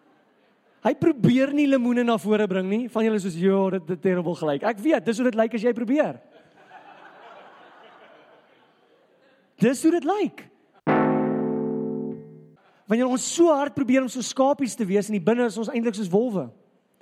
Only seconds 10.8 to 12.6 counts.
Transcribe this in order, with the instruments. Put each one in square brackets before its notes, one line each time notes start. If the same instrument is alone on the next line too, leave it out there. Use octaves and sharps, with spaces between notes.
[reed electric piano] D#3 A3 C4 F#4 A4